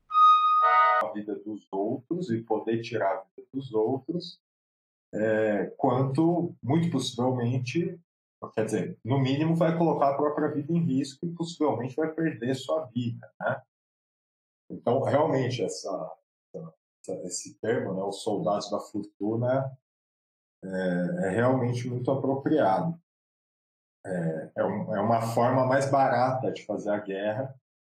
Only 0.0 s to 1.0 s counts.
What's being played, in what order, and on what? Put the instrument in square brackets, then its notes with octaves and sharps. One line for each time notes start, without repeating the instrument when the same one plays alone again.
[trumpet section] D#6
A#4 D#5 E5 F#5